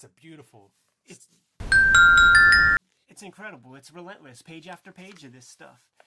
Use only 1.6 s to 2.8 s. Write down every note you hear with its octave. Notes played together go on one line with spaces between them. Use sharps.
G6
F6
F6
A6
A#6